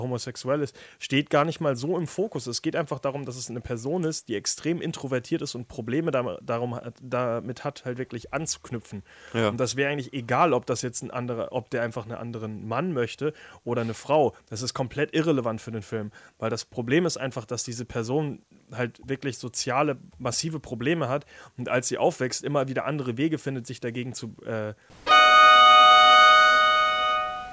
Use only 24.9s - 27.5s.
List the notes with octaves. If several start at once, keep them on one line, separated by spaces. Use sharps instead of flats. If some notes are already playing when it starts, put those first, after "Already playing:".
D#5 F#5